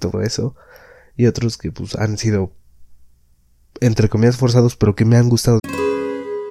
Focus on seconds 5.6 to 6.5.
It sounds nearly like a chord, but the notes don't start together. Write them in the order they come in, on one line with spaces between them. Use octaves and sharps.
C#4 C5 B4 G#4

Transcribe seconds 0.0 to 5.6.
todo eso, y otros que pues han sido entre comillas forzados, pero que me han gustado